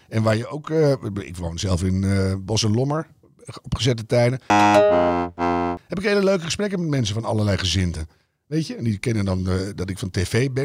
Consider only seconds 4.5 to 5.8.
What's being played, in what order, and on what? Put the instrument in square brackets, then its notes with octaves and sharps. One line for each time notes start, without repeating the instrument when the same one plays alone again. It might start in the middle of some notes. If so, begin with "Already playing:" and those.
Already playing: [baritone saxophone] G#2
[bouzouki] A#3
G#3
[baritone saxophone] F2
F2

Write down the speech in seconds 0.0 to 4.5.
En waar je ook, eh, ik woon zelf in eh Bos en Lommer op gezette tijden.